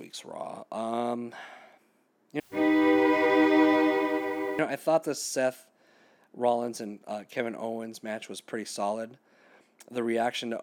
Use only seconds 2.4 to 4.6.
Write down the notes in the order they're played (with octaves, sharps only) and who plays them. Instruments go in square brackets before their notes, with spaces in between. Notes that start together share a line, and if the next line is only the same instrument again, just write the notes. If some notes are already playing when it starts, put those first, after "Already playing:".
[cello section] D#4 G4 B4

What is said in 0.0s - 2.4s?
week's Raw. Um, you